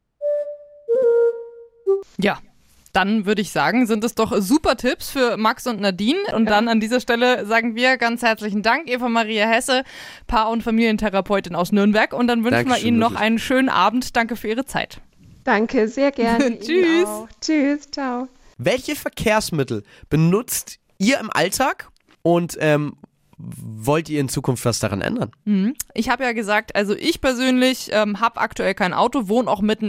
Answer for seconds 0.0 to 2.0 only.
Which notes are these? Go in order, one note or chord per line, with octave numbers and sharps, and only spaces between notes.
D5
A#4
C5
A#4
G4